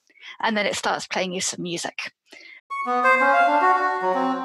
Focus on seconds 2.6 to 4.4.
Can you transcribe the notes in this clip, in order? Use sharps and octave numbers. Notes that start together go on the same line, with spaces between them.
C#6
B3
C5
C#4
F5
D4
F#4
F#4
F#3
C4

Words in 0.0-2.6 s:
and then it starts playing you some music,